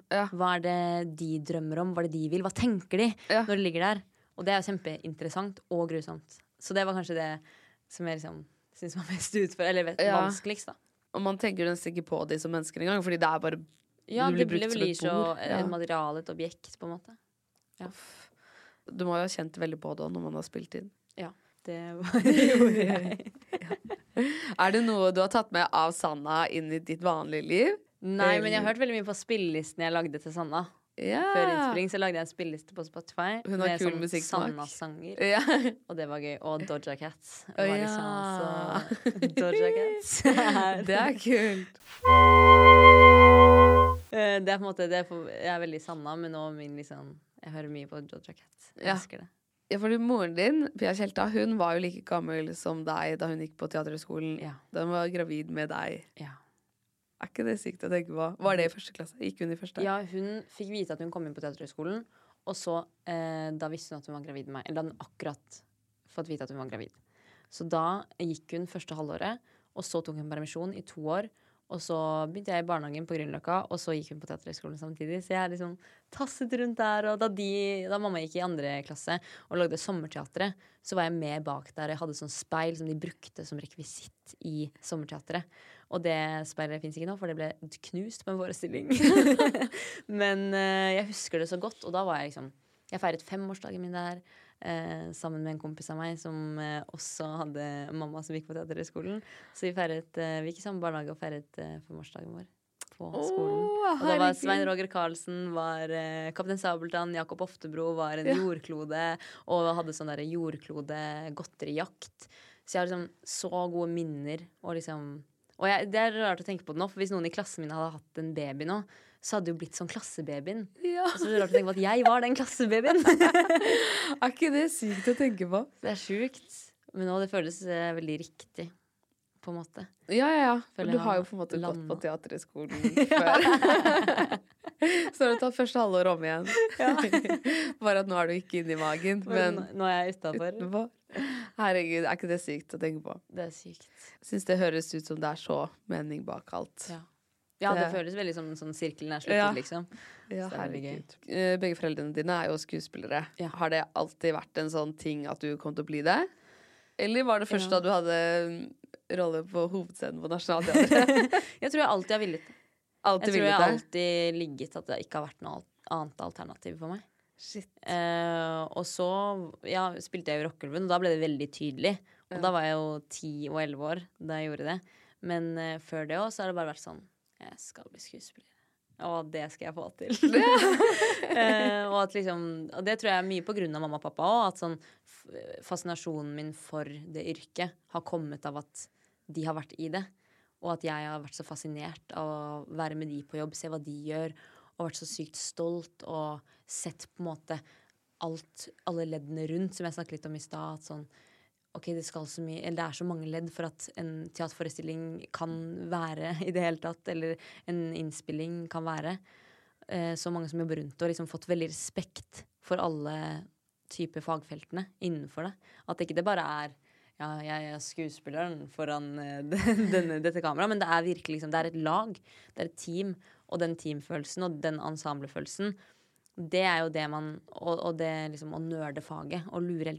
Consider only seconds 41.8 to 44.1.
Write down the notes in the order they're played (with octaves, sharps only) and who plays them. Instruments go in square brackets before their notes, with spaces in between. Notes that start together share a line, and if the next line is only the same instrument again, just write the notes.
[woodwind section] E2 B4 [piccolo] C6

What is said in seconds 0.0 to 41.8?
Hva er det de drømmer om? Hva er det de vil? Hva tenker de når de ligger der? Og det er jo kjempeinteressant og grusomt. Så det var kanskje det som jeg liksom syns var mest utfor... Eller vet, Ja. vanskeligst, da. Og man tenker jo nesten ikke på de som mennesker engang, fordi det er bare Ja, det blir blir så et Ja. materiale, et objekt, på en måte. Ja. Du må jo ha kjent veldig på det når man har spilt inn. ja det gjorde jeg. Er det noe du har tatt med av Sanna inn i ditt vanlige liv? Nei, men jeg har hørt veldig mye på spillelisten jeg lagde til Sanna. Ja. Før innspilling så lagde jeg en spilleliste på Spotify Hun har med kul sånn. Sanna-sanger. Ja. Og det var gøy. Og Doja Cats. Og ja. liksom så Doja Cats. Det er kult.